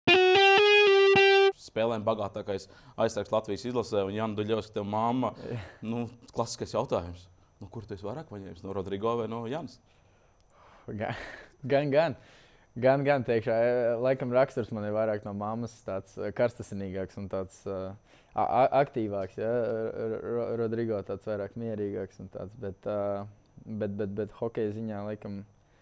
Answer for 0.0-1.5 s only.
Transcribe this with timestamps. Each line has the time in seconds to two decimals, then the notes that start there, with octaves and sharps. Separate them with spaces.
0.08 F4
0.14 F#4
0.35 G4
0.58 G#4
0.87 G4
1.16 G4